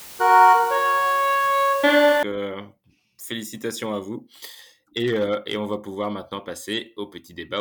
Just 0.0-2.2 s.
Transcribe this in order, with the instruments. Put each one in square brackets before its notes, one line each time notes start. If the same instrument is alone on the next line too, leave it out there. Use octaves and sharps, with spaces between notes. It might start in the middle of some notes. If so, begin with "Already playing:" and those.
[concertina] F#4 A#4 F#6
C#5
[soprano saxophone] D4